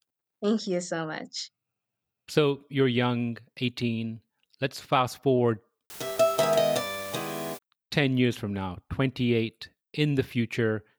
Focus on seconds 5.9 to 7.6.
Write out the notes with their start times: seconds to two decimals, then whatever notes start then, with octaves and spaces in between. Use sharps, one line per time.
6.00 G2 E5
6.19 E5
6.38 D#3 G#3 B3 E4 E5
6.53 E5
6.57 D#5
6.76 G2 D5
7.13 D#3 G#3 B3 E4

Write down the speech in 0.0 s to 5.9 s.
Thank you so much. So you're young, 18. Let's fast forward